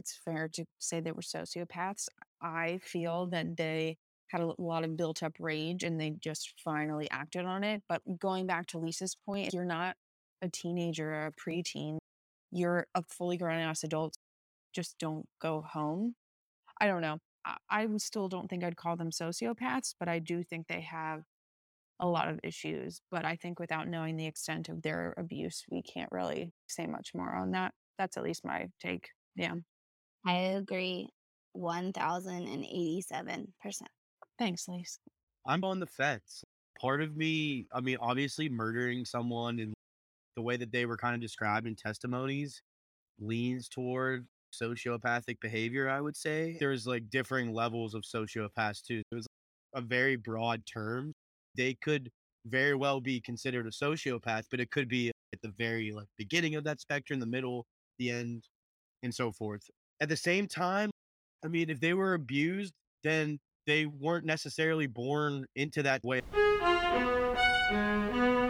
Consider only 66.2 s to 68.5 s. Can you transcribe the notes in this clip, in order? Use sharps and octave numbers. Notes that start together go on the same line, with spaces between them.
G#4
F4
B3
F#5
G#3
B3